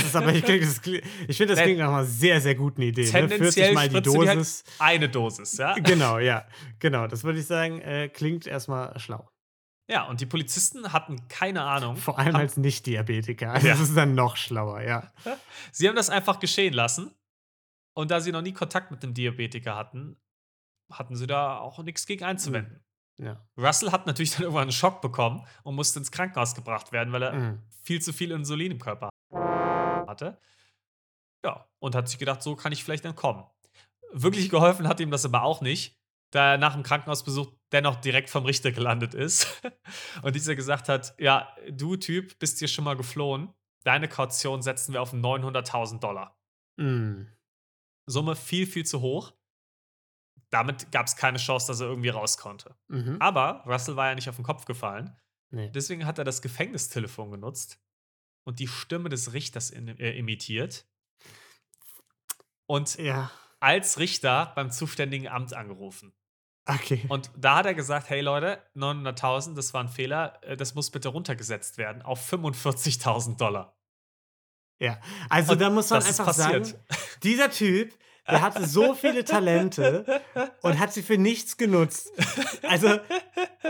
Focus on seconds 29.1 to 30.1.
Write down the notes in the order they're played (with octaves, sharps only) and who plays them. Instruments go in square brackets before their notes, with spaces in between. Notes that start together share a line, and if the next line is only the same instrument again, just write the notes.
[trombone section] C#2 A2 C#3 E3 F3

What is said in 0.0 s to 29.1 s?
ist, aber ich, ich finde, das klingt nach einer sehr, sehr guten Idee. Ne? Tendenziell 40 mal die du dir halt Dosis. Eine Dosis, ja? Genau, ja. Genau, das würde ich sagen, äh, klingt erstmal schlau. Ja, und die Polizisten hatten keine Ahnung. Vor allem als Nicht-Diabetiker. Also Ja. das ist dann noch schlauer, ja. Sie haben das einfach geschehen lassen. Und da sie noch nie Kontakt mit einem Diabetiker hatten, hatten sie da auch nichts gegen einzuwenden. Ja. Russell hat natürlich dann irgendwann einen Schock bekommen und musste ins Krankenhaus gebracht werden, weil er Mhm. viel zu viel Insulin im Körper